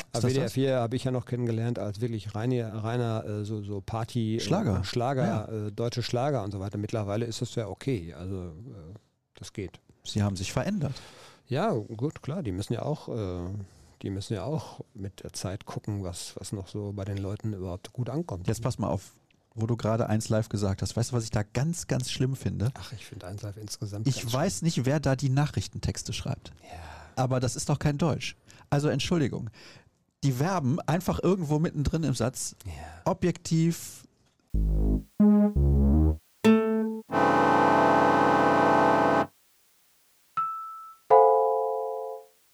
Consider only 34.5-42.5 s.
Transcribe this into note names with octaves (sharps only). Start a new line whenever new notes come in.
G#1
G#3
C#2
D#2
A3
G2 C#3 E3 A3 C4
E6
A4 C5 F5 F#5 G#5 B5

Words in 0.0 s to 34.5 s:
Aber WDR 4 habe ich ja noch kennengelernt als wirklich reiner, reiner äh, so, so Party, Schlager, äh, Schlager, ja. äh, deutsche Schlager und so weiter. Mittlerweile ist das ja okay. Also äh, das geht. Sie haben sich verändert. Ja, gut, klar. Die müssen ja auch, äh, die müssen ja auch mit der Zeit gucken, was, was noch so bei den Leuten überhaupt gut ankommt. Jetzt pass mal auf wo du gerade eins live gesagt hast. Weißt du, was ich da ganz, ganz schlimm finde? Ach, ich finde eins live insgesamt. Ich weiß nicht, wer da die Nachrichtentexte schreibt. Ja. Aber das ist doch kein Deutsch. Also Entschuldigung. Die Verben einfach irgendwo mittendrin im Satz, ja. objektiv,